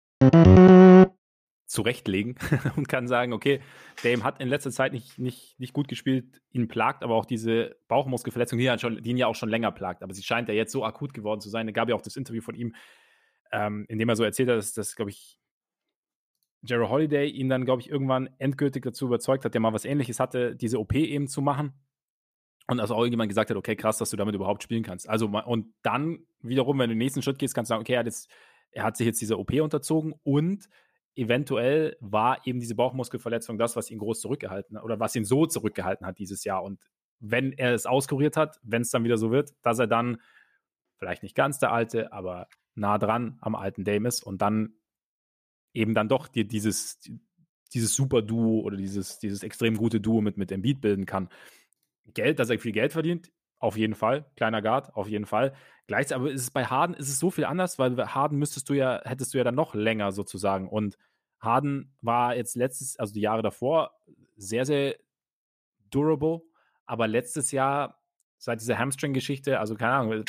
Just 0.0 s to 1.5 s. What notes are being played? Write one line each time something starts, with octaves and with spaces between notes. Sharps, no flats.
C3
E3
F#2
F#3
F#3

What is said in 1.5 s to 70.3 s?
zurechtlegen und kann sagen, okay, Dame hat in letzter Zeit nicht, nicht, nicht gut gespielt, ihn plagt aber auch diese Bauchmuskelverletzung, die, schon, die ihn ja auch schon länger plagt, aber sie scheint ja jetzt so akut geworden zu sein. Da gab ja auch das Interview von ihm, ähm, in dem er so erzählt hat, dass das, glaube ich, Jerry Holiday ihn dann, glaube ich, irgendwann endgültig dazu überzeugt hat, der mal was ähnliches hatte, diese OP eben zu machen. Und also auch irgendjemand gesagt hat, okay, krass, dass du damit überhaupt spielen kannst. Also, und dann wiederum, wenn du den nächsten Schritt gehst, kannst du sagen, okay, er hat, jetzt, er hat sich jetzt dieser OP unterzogen und eventuell war eben diese Bauchmuskelverletzung das, was ihn groß zurückgehalten hat oder was ihn so zurückgehalten hat dieses Jahr. Und wenn er es auskuriert hat, wenn es dann wieder so wird, dass er dann vielleicht nicht ganz der alte, aber nah dran am alten Dame ist und dann eben dann doch dir dieses, dieses super Duo oder dieses, dieses extrem gute Duo mit, mit Embiid bilden kann. Geld, dass er viel Geld verdient, auf jeden Fall. Kleiner Guard, auf jeden Fall. Gleichzeitig aber ist es bei Harden ist es so viel anders, weil Harden müsstest du ja, hättest du ja dann noch länger sozusagen. Und Harden war jetzt letztes, also die Jahre davor, sehr, sehr durable. Aber letztes Jahr, seit dieser Hamstring-Geschichte, also keine Ahnung,